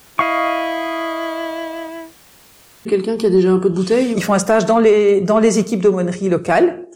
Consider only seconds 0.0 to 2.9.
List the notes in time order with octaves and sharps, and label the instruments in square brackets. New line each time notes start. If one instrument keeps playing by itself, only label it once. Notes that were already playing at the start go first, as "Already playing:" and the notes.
[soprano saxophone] E4 [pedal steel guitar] D#5 F5 C#6